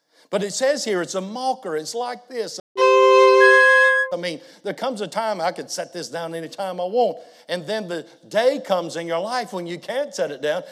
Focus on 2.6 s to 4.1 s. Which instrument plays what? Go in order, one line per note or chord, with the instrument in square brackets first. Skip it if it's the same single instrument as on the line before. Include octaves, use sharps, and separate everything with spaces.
[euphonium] G4 [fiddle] C5
[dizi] G#6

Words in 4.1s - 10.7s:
I mean, there comes a time I could set this down anytime I want. And then the day comes in your life when you can't set it down.